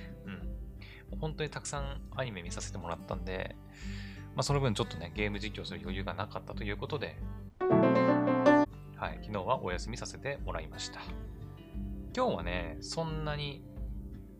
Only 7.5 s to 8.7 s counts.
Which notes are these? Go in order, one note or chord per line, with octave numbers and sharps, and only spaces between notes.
F#4
B2 E3 F#3 A3 E4
C4
C4
D4
C4
D4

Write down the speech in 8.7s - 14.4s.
はい、昨日はお休みさせてもらいました。今日はね、そんなに、